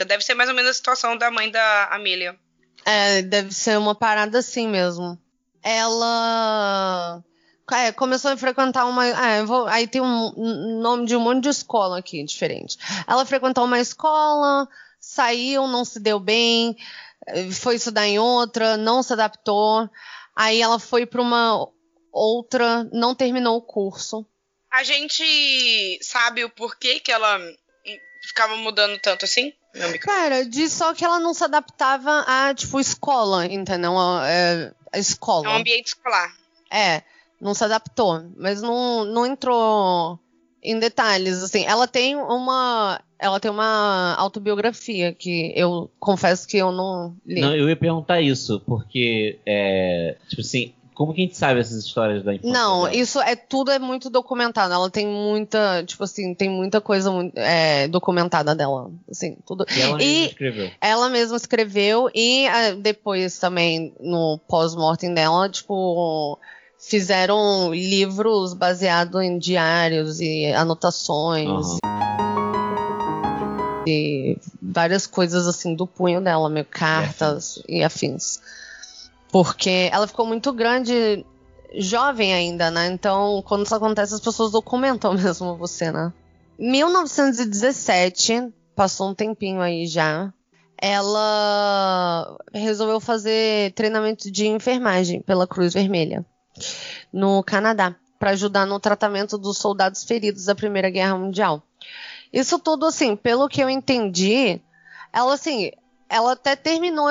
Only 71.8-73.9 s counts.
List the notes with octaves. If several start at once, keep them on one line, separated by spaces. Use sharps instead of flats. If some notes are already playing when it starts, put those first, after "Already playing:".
G#2 A#5
G#2 G#5
G#3 A#5
G#3 C#6
G#3 B5
G#3
A#5
G#3
A#5
D#3
C#2 G#5
G#3
G#3 B5